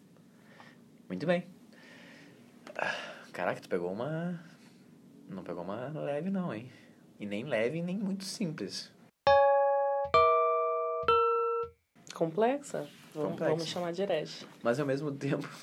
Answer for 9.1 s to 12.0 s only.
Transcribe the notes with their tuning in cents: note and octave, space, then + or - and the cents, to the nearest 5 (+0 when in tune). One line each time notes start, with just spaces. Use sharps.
C#5 +15 G#5 +0
A#4 +40 E5 -30 D6 +0
A#4 +0 E6 +25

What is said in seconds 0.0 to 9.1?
Muito bem. Caraca, tu pegou uma. Não pegou uma leve, não, hein? E nem leve, nem muito simples.